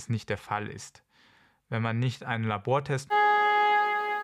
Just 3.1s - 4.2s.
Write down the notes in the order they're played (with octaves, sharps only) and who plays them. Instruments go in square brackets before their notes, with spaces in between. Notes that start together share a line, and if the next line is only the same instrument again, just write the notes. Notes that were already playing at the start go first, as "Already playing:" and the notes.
Already playing: [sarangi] G#4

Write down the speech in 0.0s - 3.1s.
es nicht der Fall ist. Wenn man nicht einen Labortest